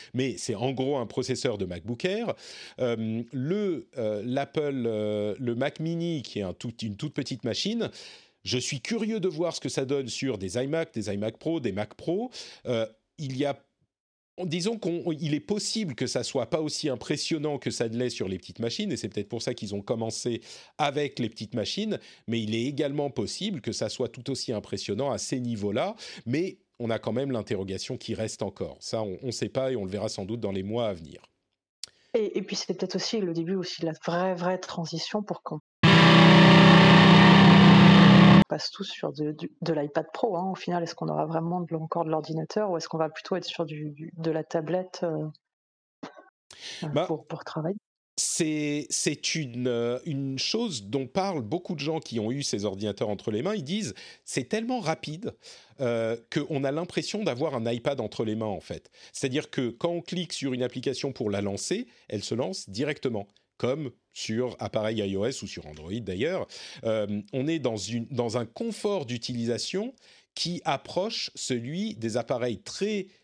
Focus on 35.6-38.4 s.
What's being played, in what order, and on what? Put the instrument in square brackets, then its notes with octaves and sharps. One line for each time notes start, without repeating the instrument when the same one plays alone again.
[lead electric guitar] E3 G3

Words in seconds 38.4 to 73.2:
passe tous sur de, l'iPad Pro. Hein. Au final, est-ce qu'on aura vraiment de, encore de l'ordinateur ou est-ce qu'on va plutôt être sur du, de la tablette euh, euh, bah, pour, pour travailler? c'est une, euh, une chose dont parlent beaucoup de gens qui ont eu ces ordinateurs entre les mains. Ils disent c'est tellement rapide euh, qu'on a l'impression d'avoir un iPad entre les mains en fait. C'est-à-dire que quand on clique sur une application pour la lancer, elle se lance directement comme sur appareil iOS ou sur Android d'ailleurs. Euh, on est dans, une, dans un confort d'utilisation qui approche celui des appareils très